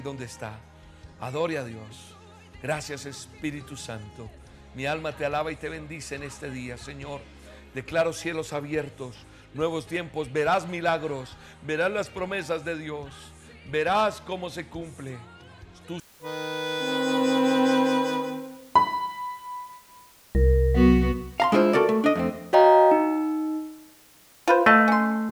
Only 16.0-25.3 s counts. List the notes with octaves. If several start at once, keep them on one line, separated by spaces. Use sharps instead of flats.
D#3 B4
C4
B5
C2 A#4
F#3 B3 F#4
F5 A#5 C6
G#3 D4 E4 F4 C5
F#4 A4 A#4 D5
A3
D4 D#5
F2 A3 C4
F#4 C#5 D#5 F5 G5 A#5
D#4
F4 B4 C5
A3 D#5 F5 A5
C#4 C6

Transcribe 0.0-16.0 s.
donde está. Adore a Dios. Gracias Espíritu Santo. Mi alma te alaba y te bendice en este día, Señor. Declaro cielos abiertos nuevos tiempos, verás milagros, verás las promesas de Dios, verás cómo se cumple. Tú